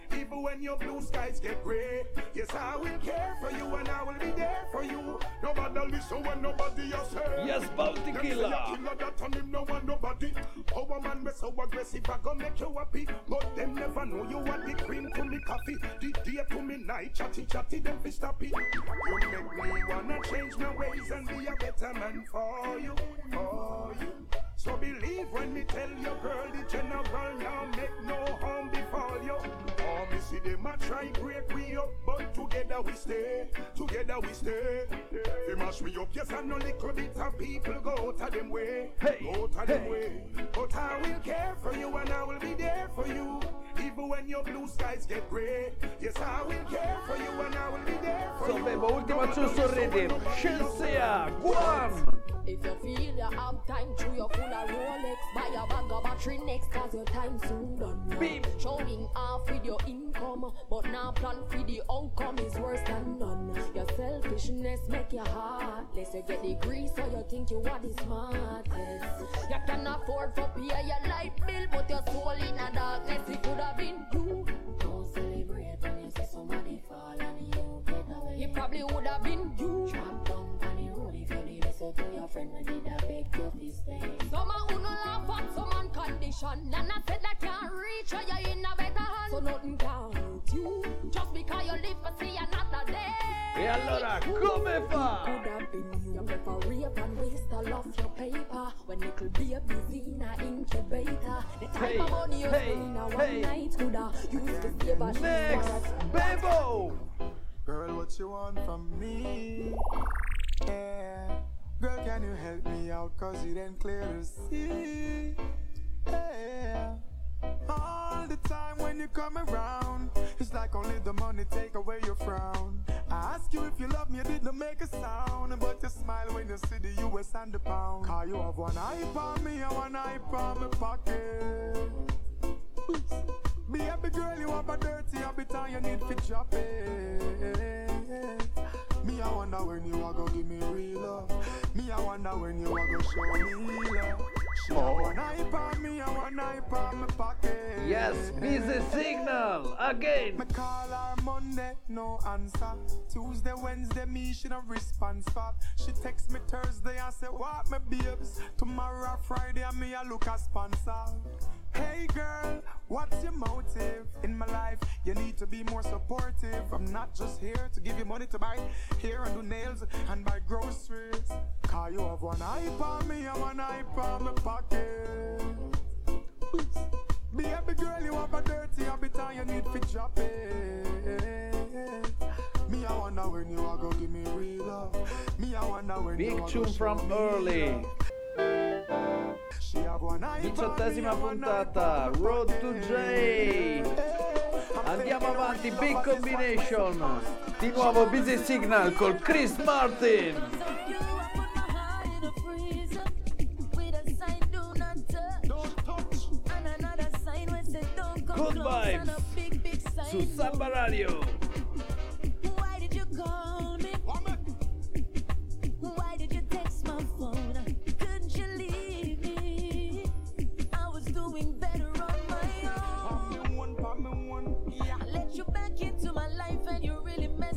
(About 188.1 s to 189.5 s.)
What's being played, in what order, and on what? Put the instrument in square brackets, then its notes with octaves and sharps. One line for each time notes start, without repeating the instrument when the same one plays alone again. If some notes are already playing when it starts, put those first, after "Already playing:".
Already playing: [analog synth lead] C5
[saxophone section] E3 A3 E4 G4 [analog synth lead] A#4
[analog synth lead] D5
[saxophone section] A2 E3 G3 D4 [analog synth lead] C5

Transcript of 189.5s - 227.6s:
Love. She have one eye on me Diciottesima and one eye puntata, on my Road to pocket. J. I'm Andiamo thinking avanti, of big real love, combination. this one Di nuovo Busy Signal col Chris Martin. Don't touch. Good vibes. Su Samba Radio.